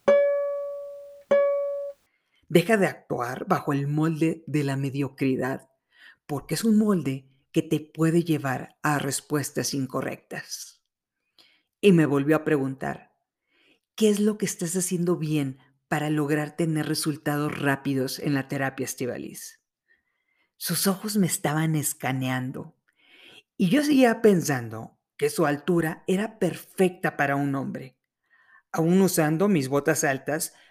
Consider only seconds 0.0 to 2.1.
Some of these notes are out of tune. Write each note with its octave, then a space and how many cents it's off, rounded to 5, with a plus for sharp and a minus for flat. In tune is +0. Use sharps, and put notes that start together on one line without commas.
C#5 +45
C#5 +35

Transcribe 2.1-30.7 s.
Deja de actuar bajo el molde de la mediocridad, porque es un molde que te puede llevar a respuestas incorrectas. Y me volvió a preguntar, ¿qué es lo que estás haciendo bien para lograr tener resultados rápidos en la terapia estivalis? Sus ojos me estaban escaneando y yo seguía pensando que su altura era perfecta para un hombre. Aún usando mis botas altas,